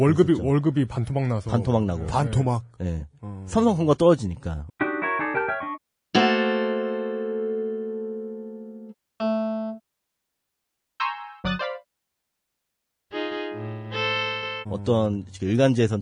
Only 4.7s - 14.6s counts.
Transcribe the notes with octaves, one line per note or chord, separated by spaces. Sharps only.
D4 D#4 F#4 G4
E4 F#4 A#4 C#5
D#4 G#4 A4 D5
G4 A#4 G5 A5 G6
C#5 E5 G5 F6
D4 D#5 C#6
A3 A#3 F#4 A4 C5
A3
G#5 A#5 C6 C#6 E6 G6
G1 F#3 D5 D#6 F#6 A6
C5 D5 F5 B5
D#4 F4 G#4
A2
A4 C5